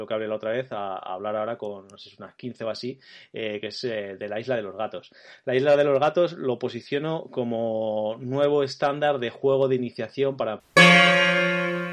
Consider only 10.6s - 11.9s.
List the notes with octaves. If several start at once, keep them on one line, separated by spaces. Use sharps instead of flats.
F3 C#5